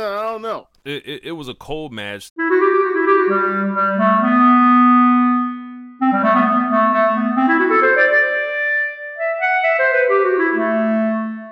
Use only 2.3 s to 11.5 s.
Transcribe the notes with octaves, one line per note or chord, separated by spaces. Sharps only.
E4
F#4
G4
G4
F#4
E4
G4
F#4
G3
G3
A3
B3
C4
G3
A3
B3
B3
A3
A3
B3
C4
E4
F#4
A4
C5
D5
D5
E5
F#5
E5
C5
B4
G4
F#4
E4
A3